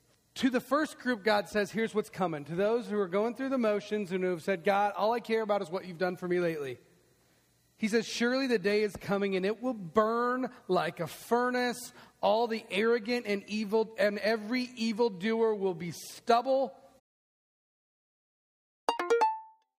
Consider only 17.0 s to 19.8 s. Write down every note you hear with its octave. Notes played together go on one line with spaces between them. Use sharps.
A#5
F4
A#4
A5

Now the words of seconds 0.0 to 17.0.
To the first group, God says, Here's what's coming. To those who are going through the motions and who have said, God, all I care about is what you've done for me lately. He says, Surely the day is coming and it will burn like a furnace. All the arrogant and evil, and every evildoer will be stubble.